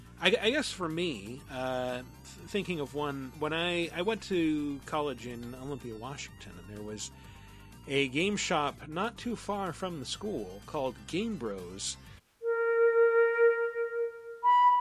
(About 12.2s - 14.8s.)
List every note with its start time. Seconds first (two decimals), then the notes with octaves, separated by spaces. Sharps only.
12.42 A#4
14.44 B5